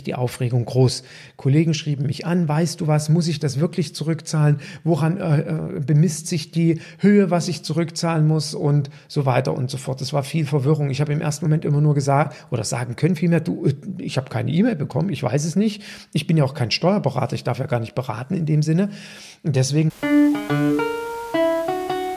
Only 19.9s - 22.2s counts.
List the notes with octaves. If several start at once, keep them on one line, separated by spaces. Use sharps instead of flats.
D4
G#3
D3
A#4
E4
F#4
F#4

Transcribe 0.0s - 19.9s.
die Aufregung groß. Kollegen schrieben mich an, weißt du was, muss ich das wirklich zurückzahlen? Woran äh, äh, bemisst sich die Höhe, was ich zurückzahlen muss und so weiter und so fort. Es war viel Verwirrung. Ich habe im ersten Moment immer nur gesagt oder sagen können vielmehr, du, äh, ich habe keine E-Mail bekommen, ich weiß es nicht. Ich bin ja auch kein Steuerberater, ich darf ja gar nicht beraten in dem Sinne. Und deswegen